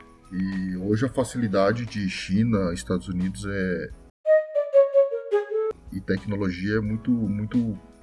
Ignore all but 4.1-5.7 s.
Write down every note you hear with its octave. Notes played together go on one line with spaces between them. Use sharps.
D#5
D5
C#5
C#5
A#4
G#4
A4